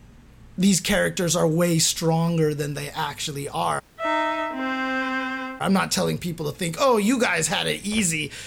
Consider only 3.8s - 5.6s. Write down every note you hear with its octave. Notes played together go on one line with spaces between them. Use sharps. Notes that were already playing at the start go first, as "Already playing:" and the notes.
D#4 E5
C4 C5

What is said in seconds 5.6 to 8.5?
I'm not telling people to think, "Oh, you guys had it easy.